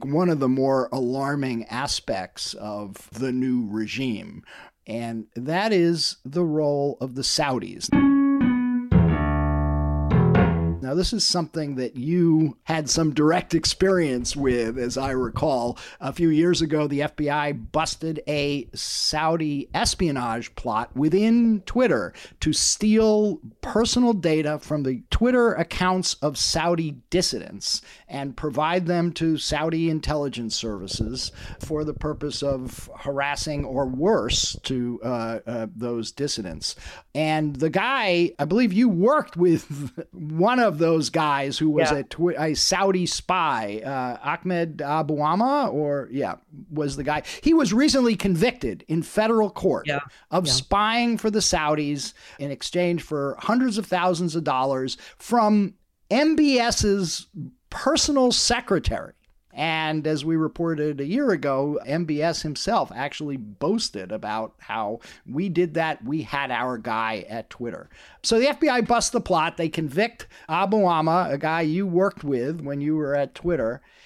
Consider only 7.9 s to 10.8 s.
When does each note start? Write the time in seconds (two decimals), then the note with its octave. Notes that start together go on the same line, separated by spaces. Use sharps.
7.93 C#4
8.41 B3
8.91 E2
9.07 D2
10.10 E1
10.38 E2